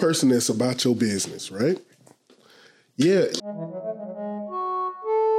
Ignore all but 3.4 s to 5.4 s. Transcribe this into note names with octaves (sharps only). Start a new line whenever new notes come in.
G#3
E3
F#3
A3
G#3
F#3
G#3
F#4
A4